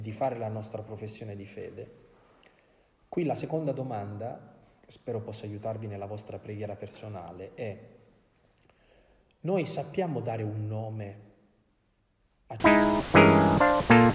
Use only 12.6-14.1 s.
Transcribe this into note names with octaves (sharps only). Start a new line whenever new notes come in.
G#3 D#4 E4
G2 E3 G#3 C#4 G#4 A#4
D4 C5 F5
A#2 A#3 F4 A4